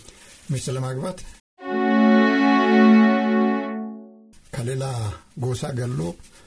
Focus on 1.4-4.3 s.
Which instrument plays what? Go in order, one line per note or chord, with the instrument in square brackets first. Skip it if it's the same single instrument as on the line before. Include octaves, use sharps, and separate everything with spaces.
[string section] A3 C#4 F#4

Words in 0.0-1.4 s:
ሚስት ለማግባት